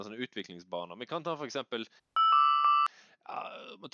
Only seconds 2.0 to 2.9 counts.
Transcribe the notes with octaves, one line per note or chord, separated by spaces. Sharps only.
E6
D6
D6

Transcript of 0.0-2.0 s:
sånne utviklingsbaner. Vi kan ta f.eks.